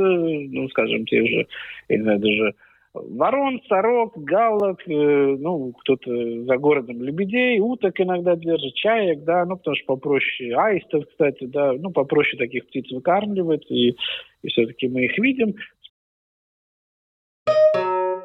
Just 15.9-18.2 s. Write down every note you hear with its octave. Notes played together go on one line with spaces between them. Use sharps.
D#5
F#3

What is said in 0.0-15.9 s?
ну, скажем, те же, я не знаю, даже ворон, сорок, галок, э, ну, кто-то за городом лебедей, уток иногда держит, чаек, да, ну, потому что попроще, аистов, кстати, да, ну, попроще таких птиц выкармливать, и, и все-таки мы их видим. С